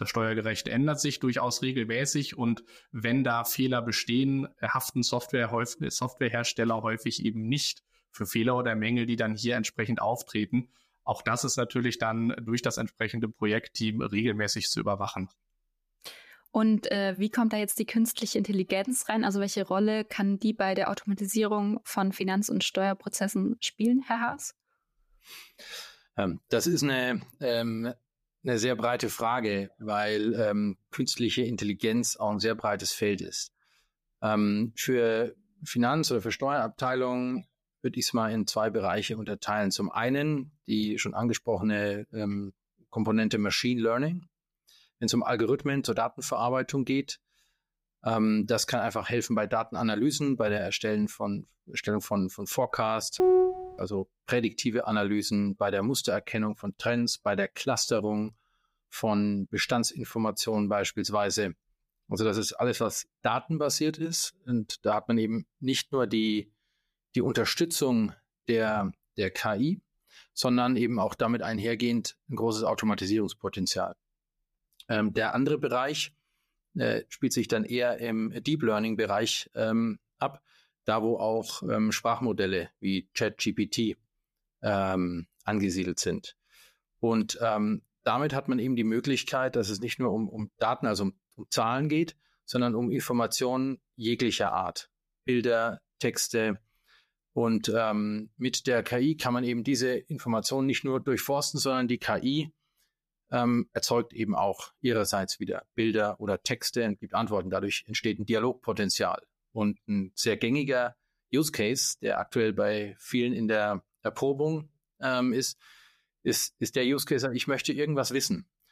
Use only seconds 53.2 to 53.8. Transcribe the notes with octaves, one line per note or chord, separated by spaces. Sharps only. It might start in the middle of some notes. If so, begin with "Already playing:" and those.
Already playing: F#4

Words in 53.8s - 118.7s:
also prädiktive Analysen, bei der Mustererkennung von Trends, bei der Clusterung von Bestandsinformationen beispielsweise. Also das ist alles, was datenbasiert ist. Und da hat man eben nicht nur die, die Unterstützung der, der KI, sondern eben auch damit einhergehend ein großes Automatisierungspotenzial. Ähm, der andere Bereich äh, spielt sich dann eher im Deep Learning Bereich ähm, ab, da wo auch ähm, Sprachmodelle wie ChatGPT ähm, angesiedelt sind. Und ähm, damit hat man eben die Möglichkeit, dass es nicht nur um, um Daten, also um, um Zahlen geht, sondern um Informationen jeglicher Art. Bilder, Texte, Und ähm, mit der KI kann man eben diese Informationen nicht nur durchforsten, sondern die KI ähm, erzeugt eben auch ihrerseits wieder Bilder oder Texte und gibt Antworten. Dadurch entsteht ein Dialogpotenzial. Und ein sehr gängiger Use Case, der aktuell bei vielen in der Erprobung ähm, ist, ist, ist der Use Case, ich möchte irgendwas wissen.